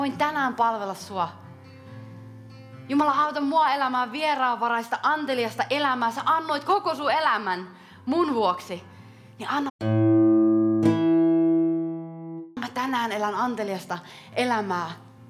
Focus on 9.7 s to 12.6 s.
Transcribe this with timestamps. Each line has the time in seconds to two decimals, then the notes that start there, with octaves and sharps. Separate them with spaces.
9.81 A2
10.83 E3 E4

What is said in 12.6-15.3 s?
mä tänään elän anteliasta elämää.